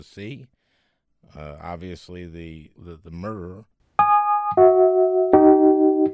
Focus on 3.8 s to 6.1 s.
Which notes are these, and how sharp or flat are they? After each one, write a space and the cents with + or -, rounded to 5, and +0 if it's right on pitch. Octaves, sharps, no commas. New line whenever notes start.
G#5 +0 D#6 -25
F#4 +0 E5 -30
D#4 +0 G4 -40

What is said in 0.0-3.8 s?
see. Uh, obviously, the, the, the murder